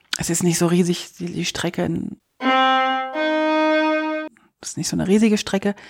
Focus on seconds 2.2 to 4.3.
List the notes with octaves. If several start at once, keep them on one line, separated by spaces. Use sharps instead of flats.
C4
D#4